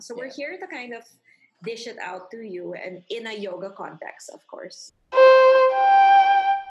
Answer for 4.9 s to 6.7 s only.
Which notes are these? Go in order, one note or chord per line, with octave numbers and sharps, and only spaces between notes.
C5
G5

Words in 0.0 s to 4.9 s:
So yeah. we're here to kind of dish it out to you and in a yoga context, of course.